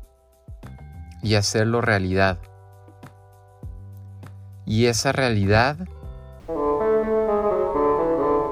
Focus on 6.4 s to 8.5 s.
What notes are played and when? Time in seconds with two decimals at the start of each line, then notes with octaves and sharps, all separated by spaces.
6.49 E3
6.56 D3
6.80 A3
7.03 A3
7.27 G#3
7.42 G#3
7.51 F#3
7.74 D3
7.98 E3
8.17 C#3
8.21 D3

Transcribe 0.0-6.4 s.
y hacerlo realidad. Y esa realidad,